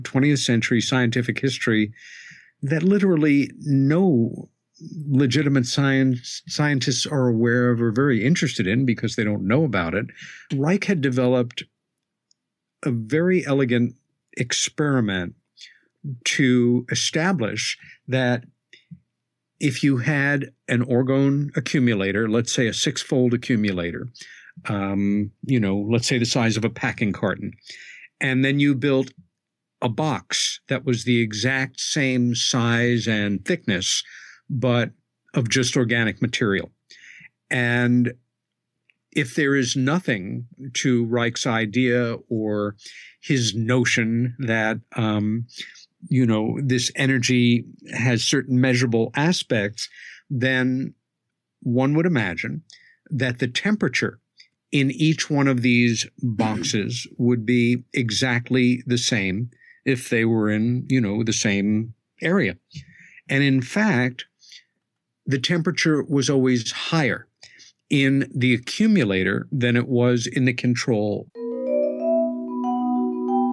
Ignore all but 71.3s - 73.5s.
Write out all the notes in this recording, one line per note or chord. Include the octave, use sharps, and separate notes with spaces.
B3 A#4
D#4 C5
F#4 D5
B3 D#5
B3 E5
D#4
F#4
B3
B3 F#5
D#4
F#4
B3
B3 G5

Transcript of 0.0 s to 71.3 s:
20th century scientific history that literally no legitimate science scientists are aware of or very interested in because they don't know about it. Reich had developed a very elegant experiment to establish that if you had an orgone accumulator, let's say a six fold accumulator, um, you know, let's say the size of a packing carton, and then you built a box that was the exact same size and thickness, but of just organic material. And if there is nothing to Reich's idea or his notion that, um, you know, this energy has certain measurable aspects, then one would imagine that the temperature in each one of these boxes would be exactly the same if they were in, you know, the same area. And in fact, the temperature was always higher in the accumulator than it was in the control